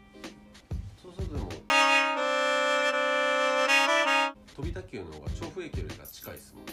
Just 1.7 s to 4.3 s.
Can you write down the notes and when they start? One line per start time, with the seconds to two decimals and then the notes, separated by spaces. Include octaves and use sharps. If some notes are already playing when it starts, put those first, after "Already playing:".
Already playing: C#4 D#4
2.16 C4 D4
2.91 C4 D4
3.67 C#4 D#4
3.87 D4 E4
4.05 C#4 D#4